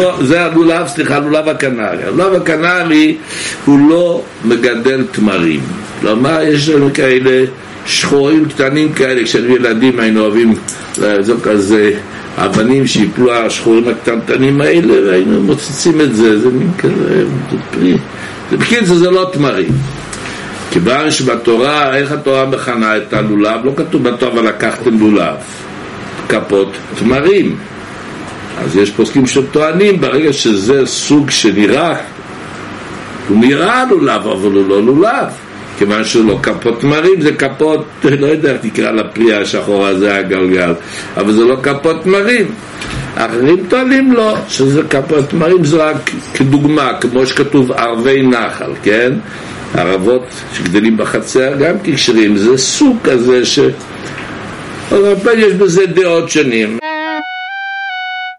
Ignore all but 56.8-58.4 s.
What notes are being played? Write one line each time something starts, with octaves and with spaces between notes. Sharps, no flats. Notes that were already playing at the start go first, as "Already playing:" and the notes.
Already playing: D#4
F#5
G5
F#5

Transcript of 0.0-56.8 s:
זה הלולב, סליחה, הלולב הקנרי. הלולב הקנרי הוא לא מגדל תמרים, כלומר יש לנו כאלה שחורים קטנים כאלה, כשהיינו ילדים היינו אוהבים לעזור כזה אבנים שיפלו השחורים הקטנטנים האלה והיינו מוצצים את זה, זה מין כזה, זה פרי, בקיצור זה לא תמרים. כיוון שבתורה, איך התורה מכנה את הלולב? לא כתוב בתורה ולקחתם לולב, כפות תמרים. אז יש פוסקים שטוענים ברגע שזה סוג שנראה הוא נראה לולב אבל הוא לא לולב כיוון שהוא לא כפות תמרים זה כפות, לא יודע איך תקרא לפרי השחור הזה הגלגל. אבל זה לא כפות תמרים. אחרים טוענים לו שזה כפות תמרים זה רק כדוגמה כמו שכתוב ערבי נחל, כן? ערבות שגדלים בחצר גם כשרים זה סוג כזה ש... אבל יש בזה דעות שונים.